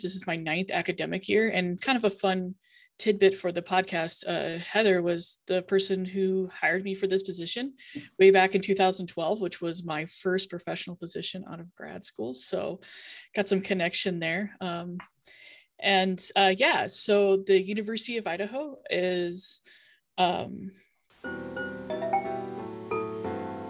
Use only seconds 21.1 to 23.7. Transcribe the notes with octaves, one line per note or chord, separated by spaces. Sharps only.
E2 B2 G3 C4 C5
E2 B2 G3 C4 C5
B2 G3 B3 E4 G4 D#5
E5
G5
B2 G3 B3 E4 G4
A2 F#3 A3
A2 F#3 A3 A4
G2 E3 A3 C4 F#4